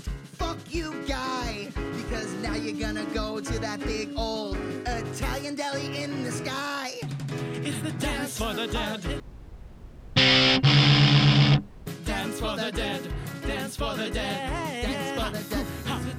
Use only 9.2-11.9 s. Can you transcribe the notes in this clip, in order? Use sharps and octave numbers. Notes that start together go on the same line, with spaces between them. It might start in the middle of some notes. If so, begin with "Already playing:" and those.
G3 C4
C#2 D3